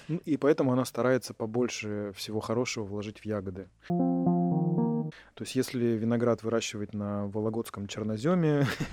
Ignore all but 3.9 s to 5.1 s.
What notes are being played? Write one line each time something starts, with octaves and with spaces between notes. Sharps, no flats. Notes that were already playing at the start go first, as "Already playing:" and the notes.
Already playing: F3
C4
F3
D#3
A#3